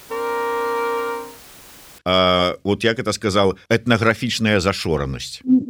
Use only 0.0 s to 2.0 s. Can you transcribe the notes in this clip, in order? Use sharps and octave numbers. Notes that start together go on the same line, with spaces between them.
C4 D4 A#4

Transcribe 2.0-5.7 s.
Э, вот як это сказал этнаграфічная зашоранасць